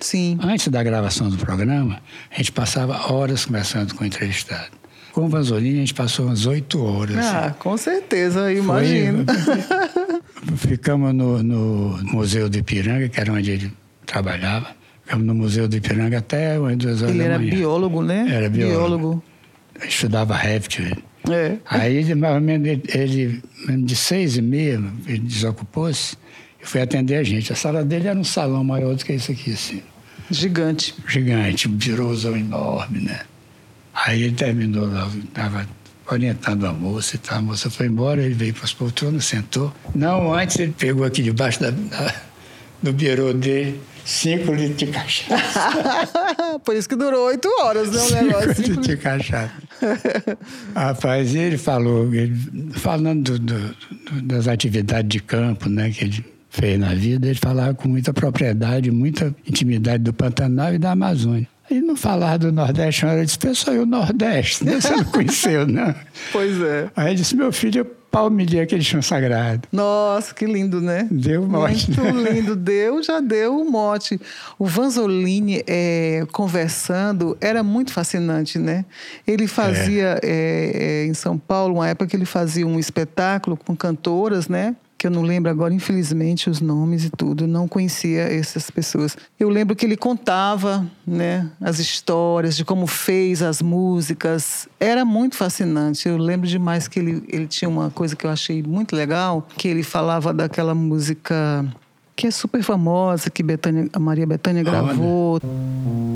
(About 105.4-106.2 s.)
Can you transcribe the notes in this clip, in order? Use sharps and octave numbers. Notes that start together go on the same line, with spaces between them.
C3
A#2